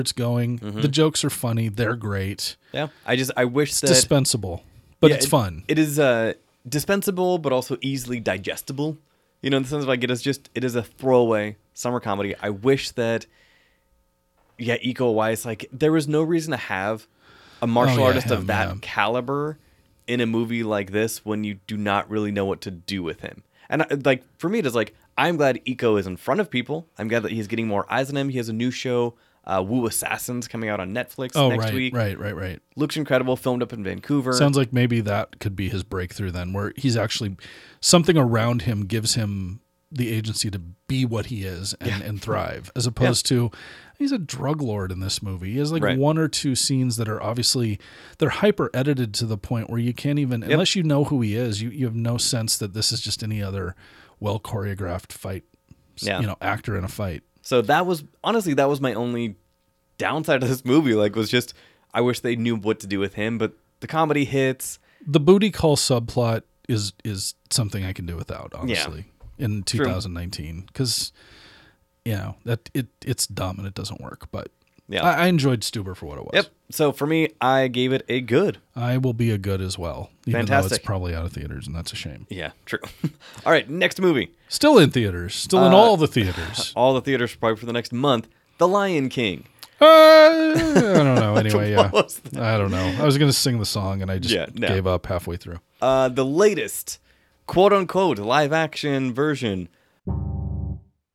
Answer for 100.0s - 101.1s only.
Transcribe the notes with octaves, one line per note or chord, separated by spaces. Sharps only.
D2 G2 C3 F#3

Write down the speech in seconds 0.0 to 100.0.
it's going. Mm-hmm. the jokes are funny. They're great. Yeah. I just I wish that dispensable but Yeah, it's it- fun. It is uh, dispensable, but also easily digestible. You know, in the sense of like it is just it is a throwaway summer comedy. I wish that, yeah, Iko Uwais, like there was no reason to have a martial Oh, yeah, artist of that caliber in a movie like this when you do not really know what to do with him. And uh, like for me, it is like I'm glad Iko is in front of people. I'm glad that he's getting more eyes on him. He has a new show, uh, Wu Assassins, coming out on Netflix oh next right week. right right right Looks incredible. Filmed up in Vancouver. Sounds like maybe that could be his breakthrough then, where he's actually something around him gives him the agency to be what he is and, and thrive, as opposed to he's a drug lord in this movie. He has like Right. one or two scenes that are obviously they're hyper edited to the point where you can't even unless you know who he is, you, you have no sense that this is just any other well choreographed fight. Yeah. You know, actor in a fight. So that was honestly that was my only downside of this movie. Like was just I wish they knew what to do with him, but the comedy hits. The booty call subplot is is something I can do without, honestly, in 2019, because you know that it it's dumb and it doesn't work. But Yeah. I, I enjoyed Stuber for what it was. Yep. So for me, I gave it a good. I will be a good as well, even though it's probably out of theaters, and that's a shame. Yeah, true. All right, next movie. Still in theaters, still in Uh, all the theaters. All the theaters probably for the next month. The Lion King. Uh, I don't know. Anyway, yeah, What was that? I don't know. I was gonna sing the song, and I just Yeah, no. gave up halfway through. Uh, the latest quote unquote live action version.